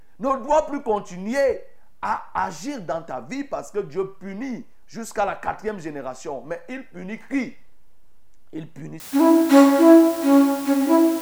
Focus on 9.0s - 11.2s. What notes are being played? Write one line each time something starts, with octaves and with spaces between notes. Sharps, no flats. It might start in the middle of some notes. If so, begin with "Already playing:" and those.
C#4
E4
C#4
E4
C#4
C#4
C#4
E4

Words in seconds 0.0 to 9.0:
ne doit plus continuer à agir dans ta vie parce que Dieu punit jusqu'à la quatrième génération. Mais il punit qui? Il punit